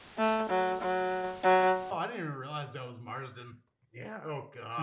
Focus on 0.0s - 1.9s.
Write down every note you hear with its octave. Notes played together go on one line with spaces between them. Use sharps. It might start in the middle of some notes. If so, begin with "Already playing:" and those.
A3
F#3
F#3
F#3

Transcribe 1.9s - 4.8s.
oh. I didn't even realize that was Marsden. yeah. Oh god.